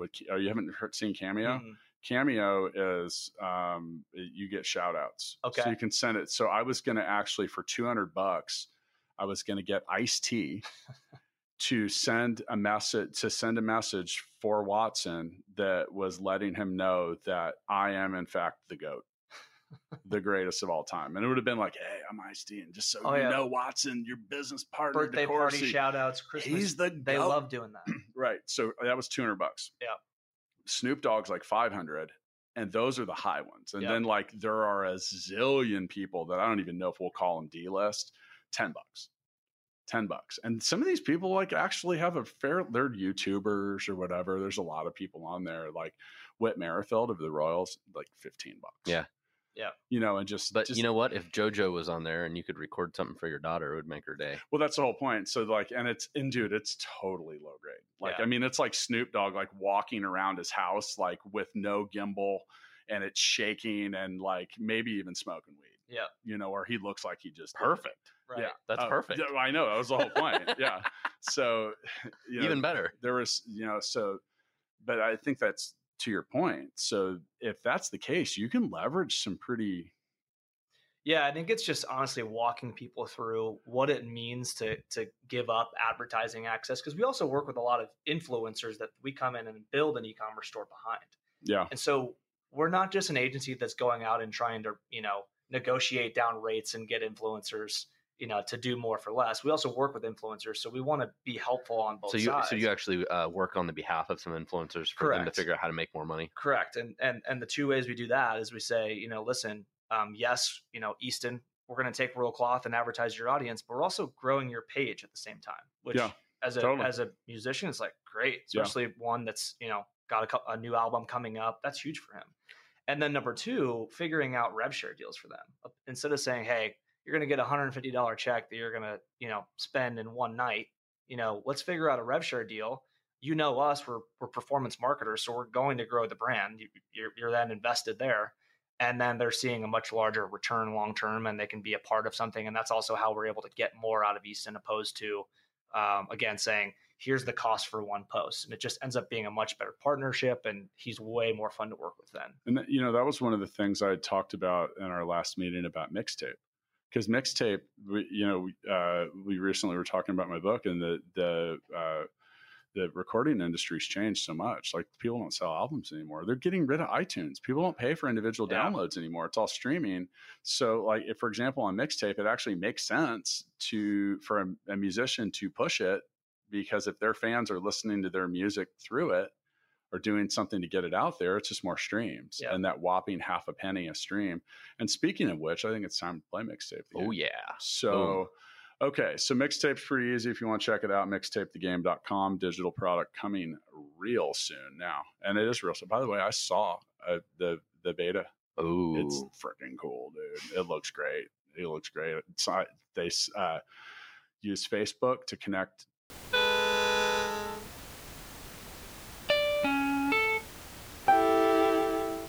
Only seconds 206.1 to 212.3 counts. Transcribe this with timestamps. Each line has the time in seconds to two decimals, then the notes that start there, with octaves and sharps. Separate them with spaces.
206.34 G#3 A4 B4
209.30 D5
209.64 C#4
210.12 A4
211.08 E4 G4 A4 G5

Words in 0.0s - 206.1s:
What, oh, you haven't heard, seen Cameo? Mm-mm. Cameo is um, you get shout outs. Okay. So you can send it. So I was going to actually for 200 bucks, I was going to get Ice-T to send a message to send a message for Watson that was letting him know that I am in fact the goat. the greatest of all time. And it would have been like, hey, I'm tea. And just so Oh, you yeah. know, Watson, your business partner, Birthday party DeCoursey, shout outs, Christmas. He's the they goat. love doing that. Right. So that was 200 bucks. Yeah. Snoop Dogg's like 500 and those are the high ones. And Yeah. then like there are a zillion people that I don't even know if we'll call them D list, 10 bucks. 10 bucks. And some of these people like actually have a fair they're YouTubers or whatever. There's a lot of people on there like Whit Merrifield of the Royals like 15 bucks. Yeah. Yeah. You know, and just But just, you know what? If JoJo was on there and you could record something for your daughter, it would make her day. Well, that's the whole point. So like, and it's and dude, it's totally low grade. Like, Yeah. I mean, it's like Snoop Dogg like walking around his house like with no gimbal and it's shaking and like maybe even smoking weed. Yeah. You know, or he looks like he just did. Perfect. Right. Yeah, That's Oh, perfect. yeah, I know that was the whole point. yeah. So, you know, Even better. there was you know so but i think that's to your point so if that's the case you can leverage some pretty Yeah, I think it's just honestly walking people through what it means to to give up advertising access because we also work with a lot of influencers that we come in and build an e-commerce store behind. yeah And so we're not just an agency that's going out and trying to, you know, negotiate down rates and get influencers, you know, to do more for less. We also work with influencers, so we want to be helpful on both So you sides. so you actually uh, work on the behalf of some influencers for them to figure out how to make more money. Correct. And and and the two ways we do that is we say, you know, listen, um, yes, you know, Easton, we're going to take Royal Cloth and advertise your audience, but we're also growing your page at the same time. Which, Yeah, as a totally. as a musician, it's like great, Yeah. especially one that's you know got a, a new album coming up. That's huge for him. And then number two, figuring out rev share deals for them Uh, instead of saying, hey, you're going to get a hundred and fifty dollar check that you're going to you know spend in one night. You know, let's figure out a rev share deal. You know us we're, we're performance marketers so we're going to grow the brand. You, you're, you're then invested there. And then they're seeing a much larger return long term and they can be a part of something. And that's also how we're able to get more out of easton opposed to um, again saying here's the cost for one post. And it just ends up being a much better partnership and he's way more fun to work with then. And you know that was one of the things i talked about in our last meeting about mixtape because mixtape we, you know we, uh, we recently were talking about my book and the the uh, the recording industry's changed so much. Like people don't sell albums anymore. They're getting rid of iTunes. People don't pay for individual Yeah. downloads anymore. It's all streaming. So like if for example on mixtape, it actually makes sense to for a, a musician to push it because if their fans are listening to their music through it or doing something to get it out there, it's just more streams Yeah. and that whopping half a penny a stream. And speaking of which, I think it's time to play mixtape. Oh yeah. So, okay, so mixtape's pretty easy if you want to check it out. Mixtapethegame.com, digital product coming real soon now, and it is real. So, by the way, I saw uh, the the beta. Oh, It's freaking cool, dude. It looks great. It looks great. It's, uh, they uh, use Facebook to connect